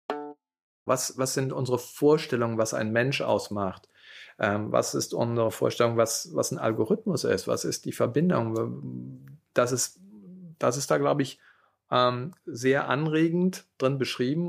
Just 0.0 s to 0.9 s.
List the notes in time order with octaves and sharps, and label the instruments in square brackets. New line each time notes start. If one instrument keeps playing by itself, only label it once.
[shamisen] D3